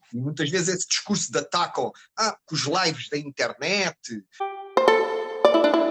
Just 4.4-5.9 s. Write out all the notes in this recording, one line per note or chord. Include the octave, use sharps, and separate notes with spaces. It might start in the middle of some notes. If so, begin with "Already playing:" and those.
Already playing: G4
C5
A4
D5
E4
D4
E4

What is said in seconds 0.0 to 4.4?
E muitas vezes esse discurso de ataque ao, ah, os lives da internet,